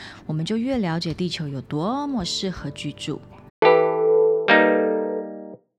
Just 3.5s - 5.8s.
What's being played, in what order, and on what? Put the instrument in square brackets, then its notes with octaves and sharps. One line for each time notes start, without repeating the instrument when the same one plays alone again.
[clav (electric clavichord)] E3 G4 [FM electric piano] A4 B4
[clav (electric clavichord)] G3 A#3 D#4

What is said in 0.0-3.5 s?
我们就越了解地球有多么适合居住，